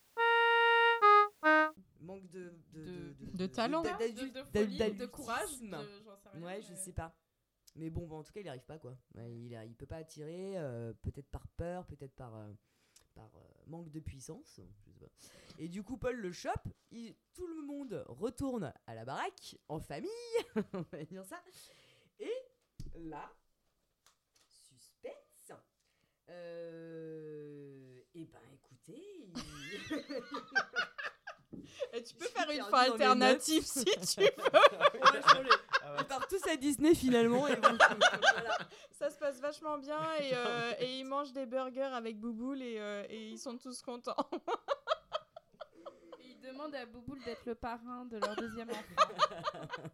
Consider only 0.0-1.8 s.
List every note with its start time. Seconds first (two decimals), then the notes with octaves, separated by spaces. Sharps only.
0.19 A#4
1.02 G#4
1.44 D#4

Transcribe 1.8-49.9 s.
manque de De- de talent. de, d'adul- de folie, de courage. de- j'en sais rien, Ouais, je mais- sais pas. Mais bon, bah, en tout cas, il arrive pas quoi. Ouais, il, a- il peut pas tirer, euh, peut-être par peur, peut-être par, euh, par euh, manque de puissance. Je sais pas. Et du coup, Paul le chope. il- tout le monde retourne à la baraque en famille, on va dire ça. Et là. Euh, et ben écoutez, Et tu peux faire une fin alternative si tu veux. on va changer. Ils partent tous à Disney finalement. Et bon, voilà. Ça se passe vachement bien et, euh, et ils mangent des burgers avec Bouboule et, euh, et ils sont tous contents. Et il demande à Bouboule d'être le parrain de leur deuxième enfant.